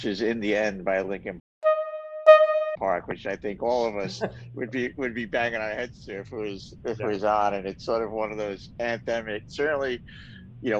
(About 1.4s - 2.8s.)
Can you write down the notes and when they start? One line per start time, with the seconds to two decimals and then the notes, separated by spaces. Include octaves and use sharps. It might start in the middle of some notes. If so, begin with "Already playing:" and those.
1.64 D#5
2.27 D#5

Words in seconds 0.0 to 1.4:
is "In the End" by Linkin